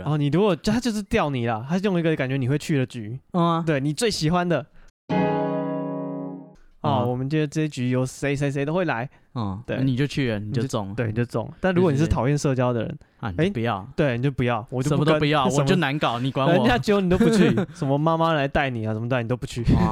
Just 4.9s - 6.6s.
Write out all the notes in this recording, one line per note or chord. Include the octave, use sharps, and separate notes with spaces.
D#3 F#3 C#4 D#4 G#4 B4